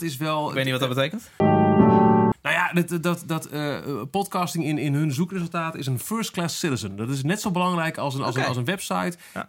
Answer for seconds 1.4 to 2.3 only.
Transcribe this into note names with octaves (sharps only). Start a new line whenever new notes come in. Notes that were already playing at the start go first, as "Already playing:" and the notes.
Already playing: G#2 D#3 F#3 A3 G4
A#2 F#3 A3 D4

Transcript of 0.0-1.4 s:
Dat is wel. Ik weet niet wat dat betekent.